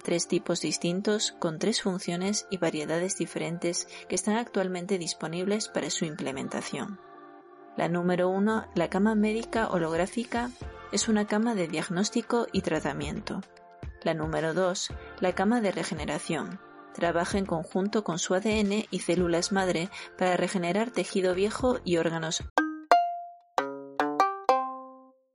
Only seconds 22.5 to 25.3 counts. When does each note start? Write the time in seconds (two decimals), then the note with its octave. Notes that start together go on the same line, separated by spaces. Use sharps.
22.58 D#4
22.91 F5
23.58 C#3
24.00 D3
24.20 G4
24.49 C4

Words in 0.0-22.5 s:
tres tipos distintos, con tres funciones y variedades diferentes que están actualmente disponibles para su implementación. La número uno, la cama médica holográfica, es una cama de diagnóstico y tratamiento. La número dos, la cama de regeneración. Trabaja en conjunto con su ADN y células madre para regenerar tejido viejo y órganos